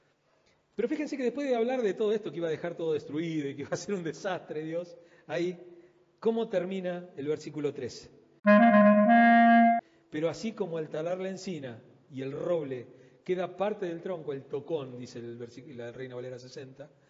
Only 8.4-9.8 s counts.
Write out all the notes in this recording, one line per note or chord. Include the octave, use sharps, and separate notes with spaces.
G#3
A#3
G#3
G#3
G#3
A#3